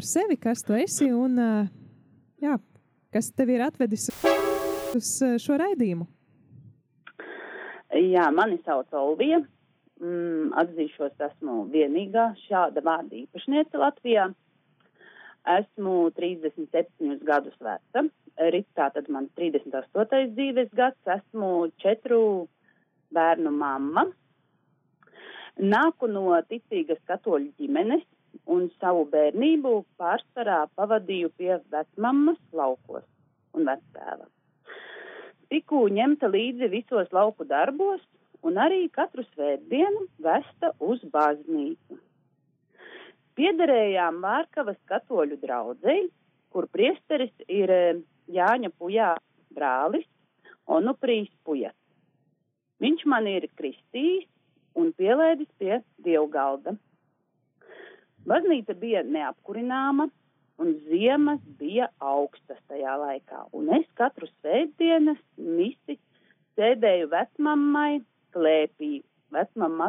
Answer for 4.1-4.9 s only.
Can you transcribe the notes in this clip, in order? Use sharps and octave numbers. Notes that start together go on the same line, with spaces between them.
E4 G4 G#4 C#5 E5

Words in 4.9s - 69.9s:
uz šo raidījumu. Jā, mani sauc Olvija. Mm, atzīšos, esmu vienīgā šāda vārda īpašniece Latvijā. Esmu 37 gadus veca. Ritā tad man 38. dzīves gads. Esmu četru bērnu mamma. Nāku no ticīgas katoļu ģimenes un savu bērnību pārsvarā pavadīju pie vecmammas laukos un vectēva. Tiku ņemta līdzi visos lauku darbos un arī katru svētdienu vesta uz baznīcu. Piederējām Vārkavas katoļu draudzei, kur priesteris ir eh, Jāņa Pujā brālis Onuprīs Pujas. Viņš man ir kristījis un pielaidis pie dievgalda. Baznīca bija neapkurināma un ziemas bija augstas tajā laikā, un es katru svētdienas misi sēdēju vecmammai klēpī. Vecmamma